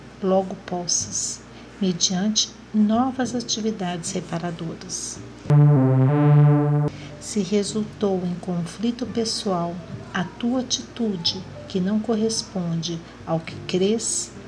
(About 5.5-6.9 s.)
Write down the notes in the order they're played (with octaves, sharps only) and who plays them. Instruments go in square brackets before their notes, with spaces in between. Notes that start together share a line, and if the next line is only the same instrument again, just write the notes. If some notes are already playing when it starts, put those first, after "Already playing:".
Already playing: [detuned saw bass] D3
C3
D3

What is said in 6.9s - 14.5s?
Se resultou em conflito pessoal a tua atitude que não corresponde ao que crês,